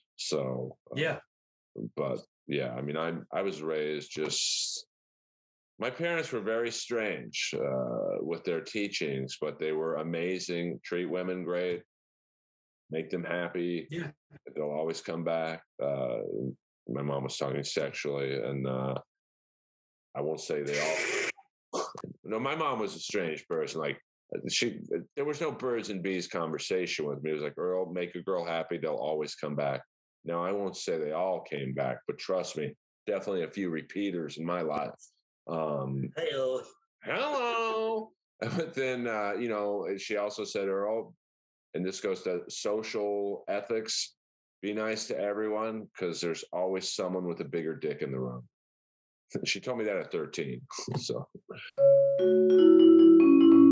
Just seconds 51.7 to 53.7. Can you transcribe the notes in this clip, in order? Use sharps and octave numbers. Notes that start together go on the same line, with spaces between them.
C#3 C#5
A3 F#4
F#4
F#2 E4
E4
F#3 E4
C#4
A2 E4
C#4